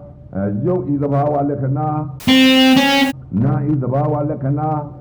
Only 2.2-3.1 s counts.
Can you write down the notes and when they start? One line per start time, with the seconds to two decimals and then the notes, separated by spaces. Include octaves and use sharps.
2.28 C4
2.77 C#4